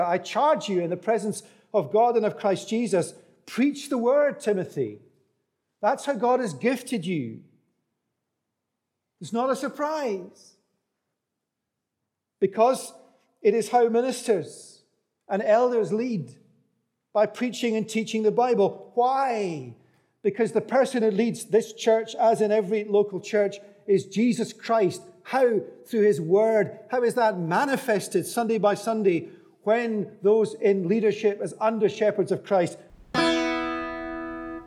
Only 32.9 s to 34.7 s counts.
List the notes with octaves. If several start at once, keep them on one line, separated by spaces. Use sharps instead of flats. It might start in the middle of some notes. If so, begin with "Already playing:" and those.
B3 E4